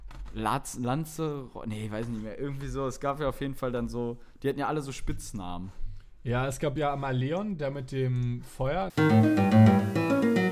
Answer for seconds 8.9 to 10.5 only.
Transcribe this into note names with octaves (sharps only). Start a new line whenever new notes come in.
D#3
A2
D#4
G2
A2
G2
G3
E3
C#4
A#3
F#3